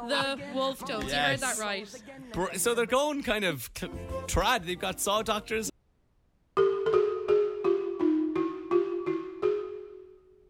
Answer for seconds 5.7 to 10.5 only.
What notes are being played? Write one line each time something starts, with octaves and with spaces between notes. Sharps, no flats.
G4 A4
A4
F#4 G#4
F#4 G#4
F4 G4
D#4 F4
E4 F#4
F4 G4
E4 F#4
F#4 G#4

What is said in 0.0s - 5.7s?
rose the again. Wolf Tones. You heard that right. Br- So they're going kind of cl- trad. They've got Saw Doctors,